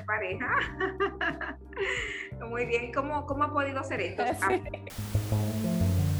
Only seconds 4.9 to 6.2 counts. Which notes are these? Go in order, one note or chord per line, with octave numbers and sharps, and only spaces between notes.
G#2
G#2
G#2
A3
F3
F#2
D3